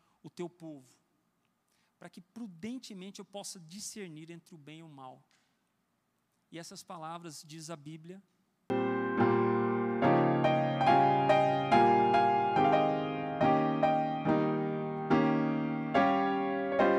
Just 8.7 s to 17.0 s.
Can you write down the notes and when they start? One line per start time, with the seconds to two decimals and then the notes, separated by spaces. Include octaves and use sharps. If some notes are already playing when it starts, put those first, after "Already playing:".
Already playing: A#2 G3 C4 C5
9.17 A#2 G3 A#3
10.02 C#3 F3 A#3 D#4 G4 C#5 F5
10.44 D#5 G5
10.81 G5
10.87 C#3 G3 C#4 F4 F5 G#5
11.29 D#5 G5
11.71 A#2 G3 A#3 F4 F5 G#5
12.14 F5 G#5
12.56 D#3 G#3 C4 G4 G5
12.64 F5
12.72 D#5 G5
13.41 D#3 A#3 C#4 G4 D#5 G5
13.83 D#5 G5
14.25 D#3 G3 A#3 D#4
15.10 D#3 A#3 C#4 G4
15.94 G3 C#4 G4 C#5 F5
16.72 C#5
16.79 G3 C#4 F4 C5 D#5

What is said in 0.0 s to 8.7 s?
o teu povo, para que prudentemente eu possa discernir entre o bem e o mal. E essas palavras, diz a Bíblia,